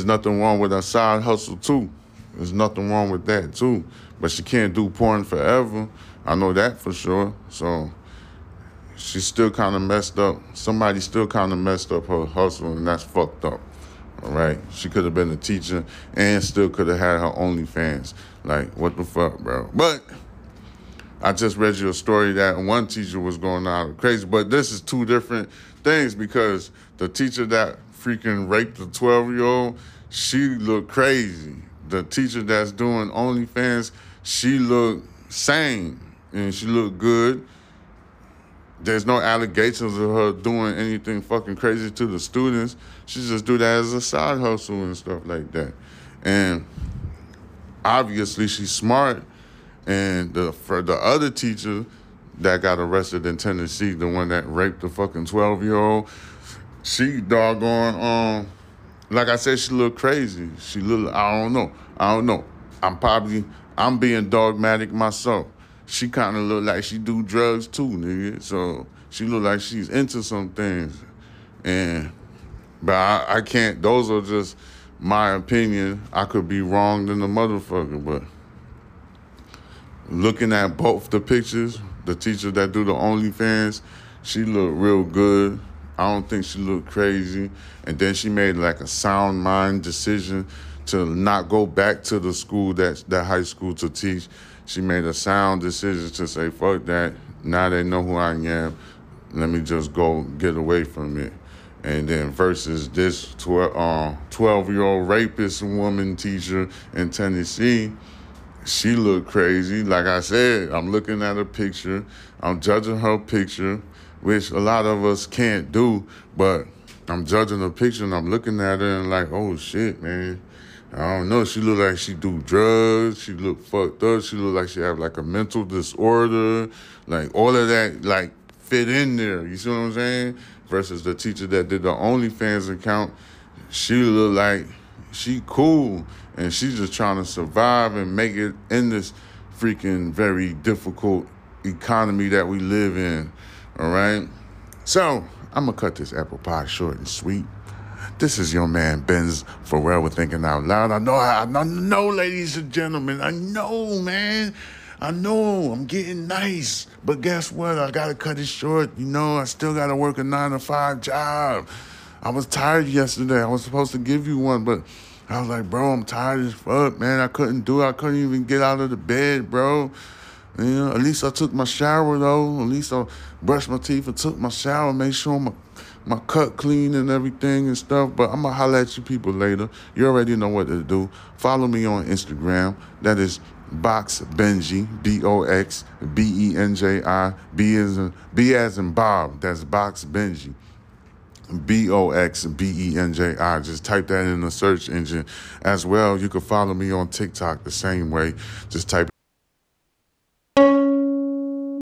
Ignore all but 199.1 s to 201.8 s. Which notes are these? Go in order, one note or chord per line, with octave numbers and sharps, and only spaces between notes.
C#4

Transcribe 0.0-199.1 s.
nothing wrong with a side hustle too. There's nothing wrong with that too. But she can't do porn forever. I know that for sure. So she's still kind of messed up. Somebody still kind of messed up her hustle, and that's fucked up. All right, she could have been a teacher and still could have had her OnlyFans. Like, what the fuck, bro? But I just read you a story that one teacher was going out crazy, but this is two different things because the teacher that freaking raped the 12 year old, she looked crazy. The teacher that's doing OnlyFans, she looked sane and she looked good. There's no allegations of her doing anything fucking crazy to the students. She just do that as a side hustle and stuff like that. And obviously she's smart. And the for the other teacher that got arrested in Tennessee, the one that raped the fucking 12 year old, she doggone um like I said, she looked crazy. She look I don't know. I don't know. I'm probably I'm being dogmatic myself she kind of look like she do drugs too, nigga. So she look like she's into some things, and but I, I can't. Those are just my opinion. I could be wrong than the motherfucker, but looking at both the pictures, the teacher that do the OnlyFans, she look real good. I don't think she looked crazy. And then she made like a sound mind decision to not go back to the school that that high school to teach she made a sound decision to say, fuck that. Now they know who I am. Let me just go get away from it. And then versus this 12 uh, year old rapist woman teacher in Tennessee, she looked crazy. Like I said, I'm looking at her picture, I'm judging her picture, which a lot of us can't do, but I'm judging her picture and I'm looking at her and like, oh shit, man I don't know. She look like she do drugs. She look fucked up. She look like she have like a mental disorder. Like all of that, like fit in there. You see what I'm saying? Versus the teacher that did the OnlyFans account, she look like she cool and she's just trying to survive and make it in this freaking very difficult economy that we live in. All right. So I'm gonna cut this apple pie short and sweet. This is your man Bens with Thinking Out Loud. I know, I know, ladies and gentlemen. I know, man. I know I'm getting nice, but guess what? I gotta cut it short. You know, I still gotta work a nine to five job. I was tired yesterday. I was supposed to give you one, but I was like, bro, I'm tired as fuck, man. I couldn't do it. I couldn't even get out of the bed, bro. Know, at least I took my shower though. At least I brushed my teeth and took my shower, made sure my my cut clean and everything and stuff. But I'm gonna holler at you people later. You already know what to do. Follow me on Instagram. That is Box Benji, B O X B E N J I, B as in B as in Bob. That's Box Benji. B O X B E N J I. Just type that in the search engine as well. You can follow me on TikTok the same way. Just type